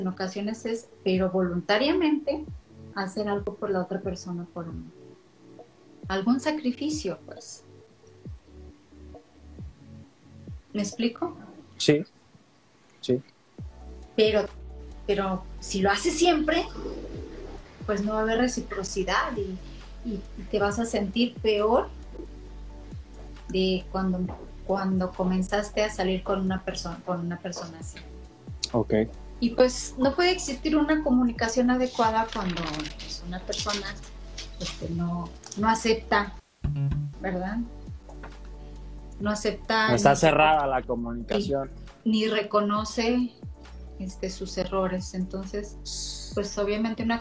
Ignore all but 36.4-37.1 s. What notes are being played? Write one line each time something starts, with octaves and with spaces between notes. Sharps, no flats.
D3
C#3
D3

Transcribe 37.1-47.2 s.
¿verdad? No acepta. No está cerrada la comunicación. Ni, reconoce este, sus errores. Entonces, pues obviamente una